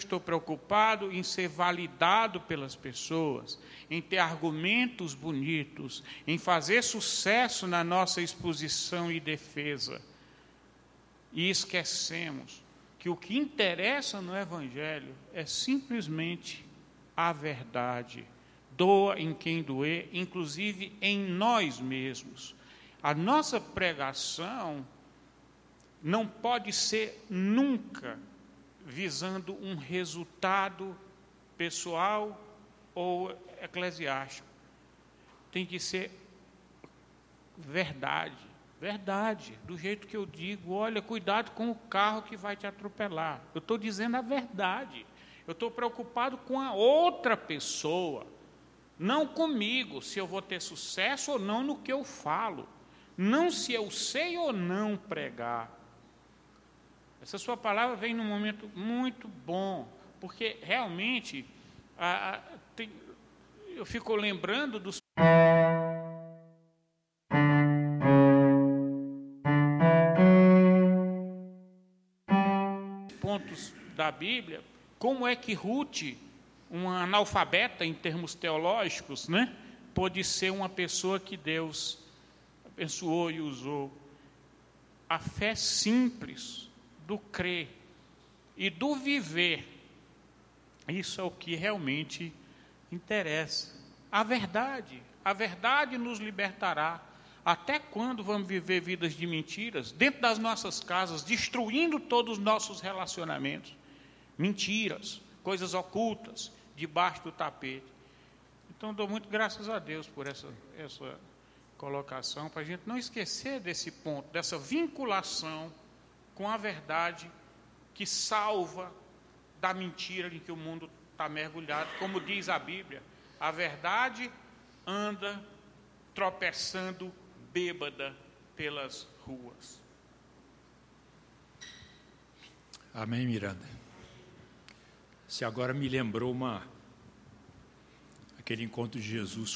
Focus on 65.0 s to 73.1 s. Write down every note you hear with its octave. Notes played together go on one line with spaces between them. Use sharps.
E3
D3
C#3
D3
E3
F#3
G3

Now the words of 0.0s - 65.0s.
estou preocupado em ser validado pelas pessoas, em ter argumentos bonitos, em fazer sucesso na nossa exposição e defesa. E esquecemos que o que interessa no Evangelho é simplesmente a verdade. Doa em quem doer, inclusive em nós mesmos. A nossa pregação não pode ser nunca visando um resultado pessoal ou eclesiástico. Tem que ser verdade, verdade, do jeito que eu digo. Olha, cuidado com o carro que vai te atropelar. Eu estou dizendo a verdade. Eu estou preocupado com a outra pessoa, não comigo, se eu vou ter sucesso ou não no que eu falo, não se eu sei ou não pregar. Essa sua palavra vem num momento muito bom, porque realmente a, a, tem, eu fico lembrando dos